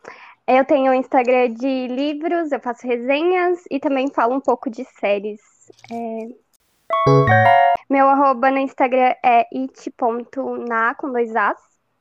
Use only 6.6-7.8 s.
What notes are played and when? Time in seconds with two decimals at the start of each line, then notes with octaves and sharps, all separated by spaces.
6.90 E5 C#6
7.06 C#3 G#4 B4
7.27 A2 C#5 F#5 G6 A#6
7.45 F5 A#5 B5